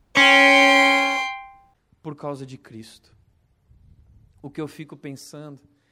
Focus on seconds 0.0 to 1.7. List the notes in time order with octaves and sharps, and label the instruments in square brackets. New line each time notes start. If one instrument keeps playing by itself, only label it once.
[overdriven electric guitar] C#4 [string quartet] G5 C6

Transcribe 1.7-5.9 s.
por causa de Cristo. O que eu fico pensando